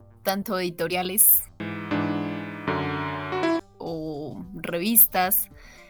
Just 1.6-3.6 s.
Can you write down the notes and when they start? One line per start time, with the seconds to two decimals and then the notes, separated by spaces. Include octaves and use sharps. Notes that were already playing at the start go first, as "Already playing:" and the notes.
Already playing: G#2 E3
1.91 G#2 E3 D4
2.67 F#2 D3
3.32 F#4
3.43 E4